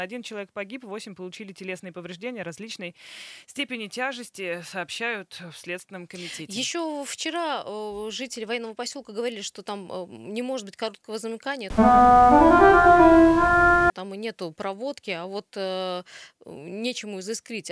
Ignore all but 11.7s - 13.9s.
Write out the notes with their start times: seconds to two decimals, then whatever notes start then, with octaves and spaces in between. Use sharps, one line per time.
11.78 A3
11.83 B3
12.31 D4
12.40 E4
12.50 F4
12.60 G4
12.73 F4
12.86 F4
12.99 E4
13.36 F4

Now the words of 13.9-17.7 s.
там и нету проводки, а вот нечему изыскрить.